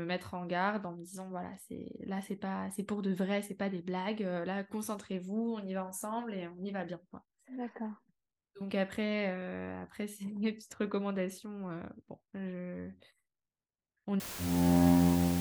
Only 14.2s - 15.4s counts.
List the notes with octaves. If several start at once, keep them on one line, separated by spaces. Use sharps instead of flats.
F2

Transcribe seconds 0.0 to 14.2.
mettre en garde en me disant voilà, c'est là c'est pas, c'est pour de vrai, c'est pas des blagues, euh, là concentrez-vous, on y va ensemble et on y va bien quoi. D'accord. Donc après, euh, après c'est une petite recommandation, euh, bon, je... on